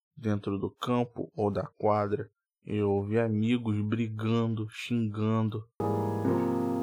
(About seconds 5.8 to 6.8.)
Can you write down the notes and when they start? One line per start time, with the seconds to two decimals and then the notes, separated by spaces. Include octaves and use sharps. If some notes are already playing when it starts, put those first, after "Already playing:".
Already playing: G#2 E3 G3 A#3 G#4
6.25 C3 F3 A#3